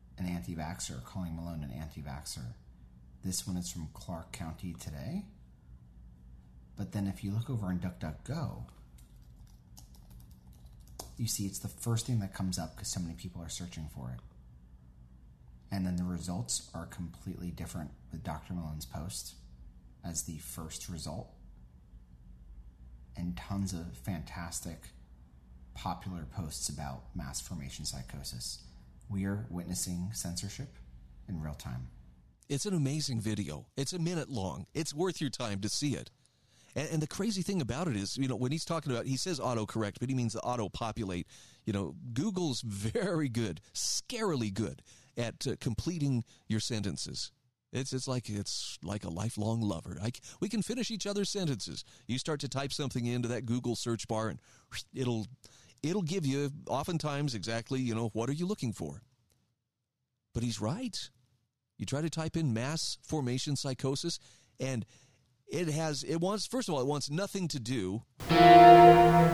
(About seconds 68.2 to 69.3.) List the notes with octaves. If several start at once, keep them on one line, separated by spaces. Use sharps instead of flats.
E3 F4 A#4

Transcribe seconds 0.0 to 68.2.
an anti vaxxer, calling Malone an anti vaxxer. This one is from Clark County today. But then if you look over in DuckDuckGo, you see it's the first thing that comes up because so many people are searching for it and then the results are completely different with Dr. Malone's post as the first result, and tons of fantastic popular posts about mass formation psychosis. We are witnessing censorship in real time. It's an amazing video. It's a minute long. It's worth your time to see it. And, and, the crazy thing about it is, you know, when he's talking about, he says autocorrect, but he means auto populate. You know, Google's very good, scarily good at uh, completing your sentences. It's it's like it's like a lifelong lover. I, we can finish each other's sentences. You start to type something into that Google search bar, and it'll it'll give you oftentimes exactly you know what are you looking for. But he's right. You try to type in mass formation psychosis, and it has it wants first of all it wants nothing to do